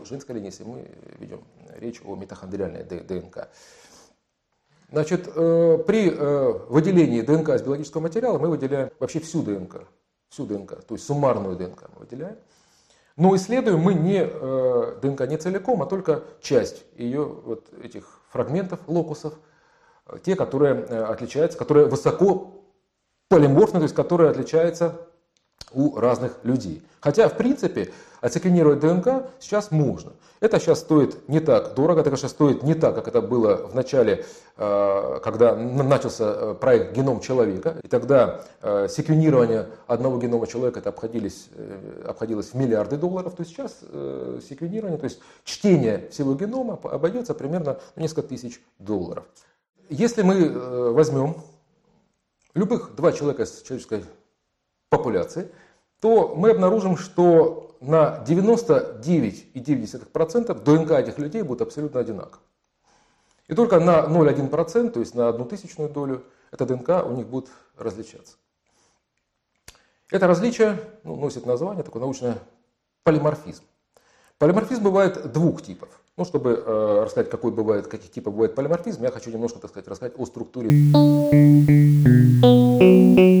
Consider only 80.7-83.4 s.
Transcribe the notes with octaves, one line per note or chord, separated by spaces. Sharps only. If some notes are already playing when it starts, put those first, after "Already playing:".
Already playing: D3
D4
D3
D3
B2
B3
F#3
F#3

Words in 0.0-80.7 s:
женской линии, если мы ведем речь о митохондриальной ДНК. Значит, э, при э, выделении ДНК из биологического материала мы выделяем вообще всю ДНК всю ДНК, то есть суммарную ДНК мы выделяем. Но исследуем мы не ДНК не целиком, а только часть ее вот этих фрагментов, локусов, те, которые отличаются, которые высоко полиморфны, то есть которые отличаются у разных людей. Хотя, в принципе, отсеквенировать ДНК сейчас можно. Это сейчас стоит не так дорого, это, конечно, стоит не так, как это было в начале, э, когда начался э, проект «Геном человека». И тогда э, секвенирование одного генома человека это обходилось, обходилось в миллиарды долларов. То сейчас секвенирование, то есть чтение всего генома обойдется примерно несколько тысяч долларов. Если мы возьмем любых два человека из человеческой популяции, то мы обнаружим, что на 99,9% ДНК этих людей будет абсолютно одинаков. И только на 0,1%, то есть на одну тысячную долю, эта ДНК у них будет различаться. Это различие ну, носит название, такое научное полиморфизм. Полиморфизм бывает двух типов. Ну, чтобы э, рассказать, какой бывает, каких типов бывает полиморфизм, я хочу немножко, так сказать, рассказать о структуре